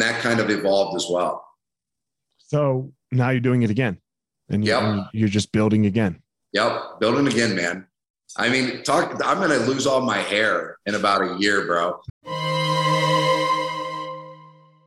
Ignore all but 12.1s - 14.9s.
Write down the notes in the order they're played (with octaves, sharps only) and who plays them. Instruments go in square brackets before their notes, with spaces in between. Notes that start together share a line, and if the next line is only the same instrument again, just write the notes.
[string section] D#3 C5 B5 C6